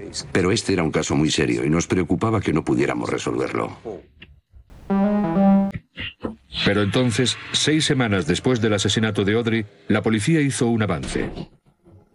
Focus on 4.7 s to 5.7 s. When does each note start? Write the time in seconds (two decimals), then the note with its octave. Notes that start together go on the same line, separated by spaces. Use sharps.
4.90 G3
5.04 G#3
5.24 E3
5.35 G3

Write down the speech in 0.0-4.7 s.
Pero este era un caso muy serio y nos preocupaba que no pudiéramos resolverlo.